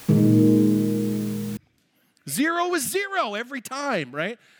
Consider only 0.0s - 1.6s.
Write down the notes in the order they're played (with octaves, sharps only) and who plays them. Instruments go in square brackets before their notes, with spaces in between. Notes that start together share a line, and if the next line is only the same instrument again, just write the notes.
[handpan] A#2 D#3 G#3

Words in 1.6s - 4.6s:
Zero is zero every time, right?